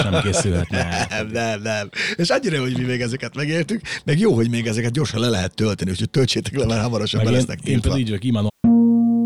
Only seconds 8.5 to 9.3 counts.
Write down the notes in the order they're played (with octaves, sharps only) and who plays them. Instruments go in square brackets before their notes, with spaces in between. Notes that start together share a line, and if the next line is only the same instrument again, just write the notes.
[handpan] A#3